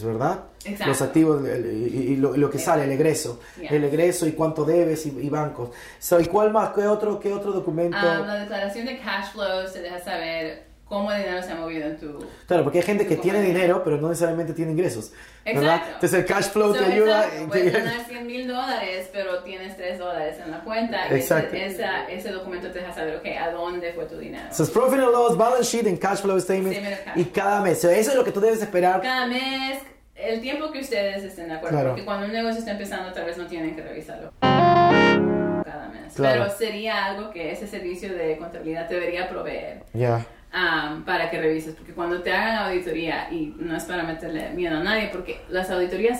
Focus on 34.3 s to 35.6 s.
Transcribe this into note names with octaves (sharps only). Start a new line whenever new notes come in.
F#2 C#3 G#3 C4
F4
F4
G#2 F3 G#3 C#4 G#4 A#4